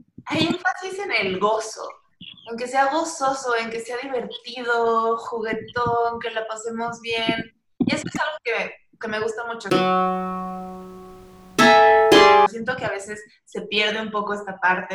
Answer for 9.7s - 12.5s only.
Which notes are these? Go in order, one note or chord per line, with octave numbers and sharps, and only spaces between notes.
F#3
A4 E5 G#5 A#5
G3 G#4 C6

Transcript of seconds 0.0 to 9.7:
hay énfasis en el gozo en que sea gozoso, en que sea divertido, juguetón, que la pasemos bien. Y eso es algo que, que, me gusta mucho.